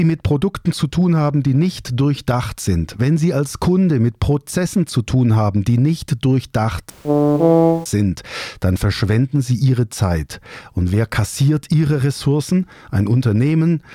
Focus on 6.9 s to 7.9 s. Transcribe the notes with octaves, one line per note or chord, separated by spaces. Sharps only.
D3
E3